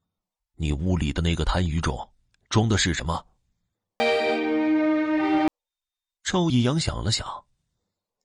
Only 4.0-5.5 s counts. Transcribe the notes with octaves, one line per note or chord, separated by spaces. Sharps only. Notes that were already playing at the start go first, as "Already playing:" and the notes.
Already playing: A#3 G4 D#5 G5
D#4
G4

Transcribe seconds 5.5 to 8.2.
赵一阳想了想，